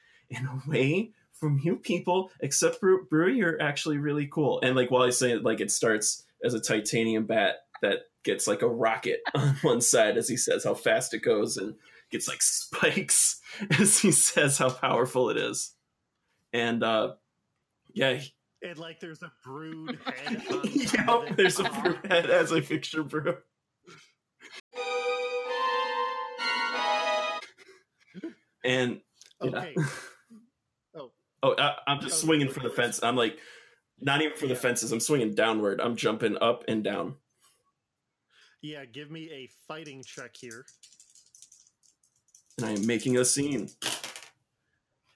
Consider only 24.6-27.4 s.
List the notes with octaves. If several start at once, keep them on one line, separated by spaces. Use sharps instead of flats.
B4 G5 D#6 D7
B4 C5 A5 A#5 C6
A#5 B5 C#6 F6 F#6 C7
D#5 E5 G#5 B5 D#6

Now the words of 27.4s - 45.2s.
And yeah. Okay. Oh. oh, I, I'm just Oh, swinging for the fence. I'm like, not even for the fences. I'm swinging downward. I'm jumping up and down. Yeah, give me a fighting check here. And I am making a scene.